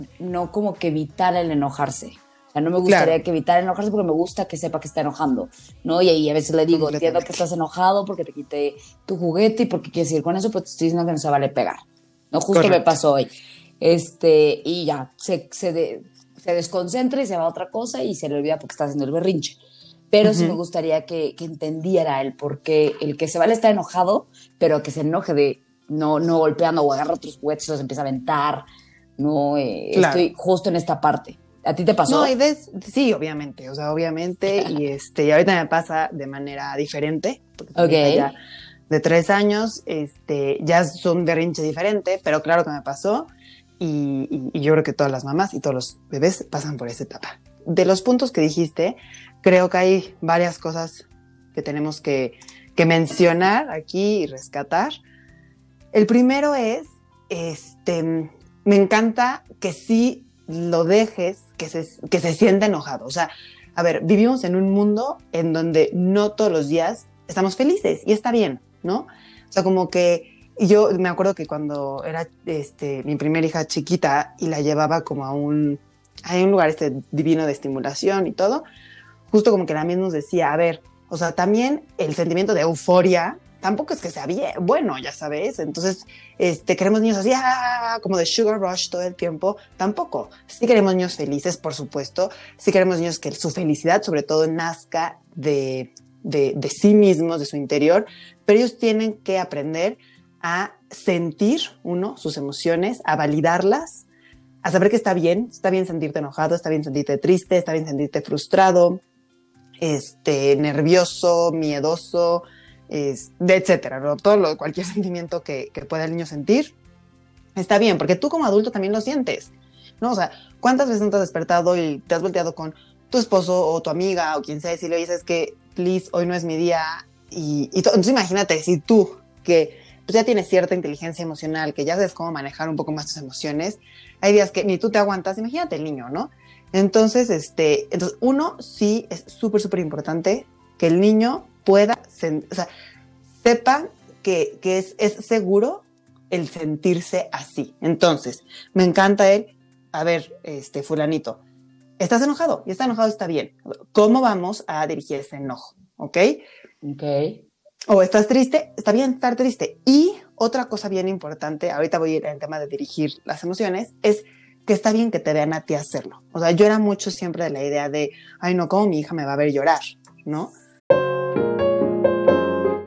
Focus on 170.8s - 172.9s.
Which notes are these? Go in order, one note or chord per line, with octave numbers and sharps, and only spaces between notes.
C#3 F#3 C#4 C5
A#2 F3 G#3 A#4
C#5
A#2 F3 G#3
C5
F#2 F3 G#3 C5
G#4